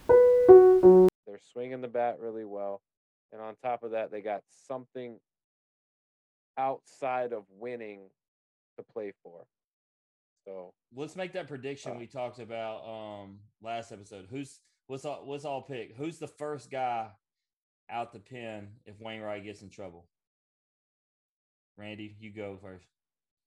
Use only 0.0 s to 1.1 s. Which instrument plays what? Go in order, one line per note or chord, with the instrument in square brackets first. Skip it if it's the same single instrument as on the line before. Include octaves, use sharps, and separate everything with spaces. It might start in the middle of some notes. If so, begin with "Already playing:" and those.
[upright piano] B4
F#4
F#3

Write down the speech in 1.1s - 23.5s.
They're swinging the bat really well. And on top of that, they got something outside of winning to play for. So let's make that prediction uh, we talked about um last episode. Who's what's all what's all pick? Who's the first guy out the pen if Wainwright gets in trouble? Randy, you go first.